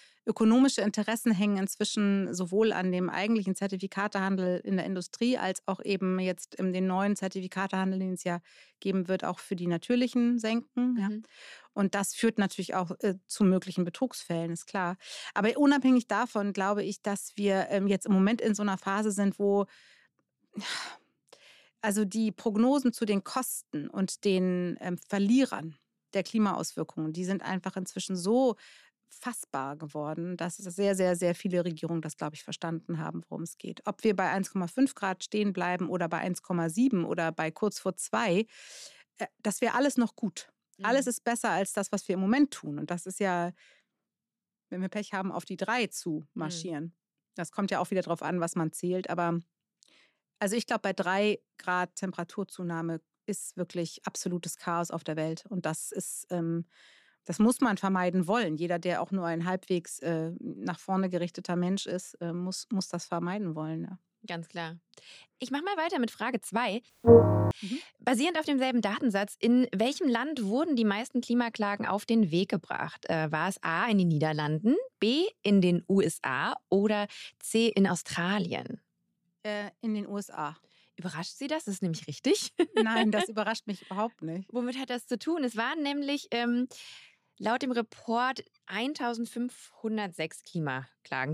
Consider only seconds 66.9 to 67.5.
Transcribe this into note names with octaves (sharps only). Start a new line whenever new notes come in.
G#1 G#2 F3 A#3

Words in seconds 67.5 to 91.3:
Mhm. Basierend auf demselben Datensatz, in welchem Land wurden die meisten Klimaklagen auf den Weg gebracht? Äh, war es A in den Niederlanden, B in den USA oder C in Australien? Äh, in den USA. Überrascht Sie das? Das ist nämlich richtig. Nein, das überrascht mich überhaupt nicht. Womit hat das zu tun? Es waren nämlich ähm, Laut dem Report 1506 Klimaklagen.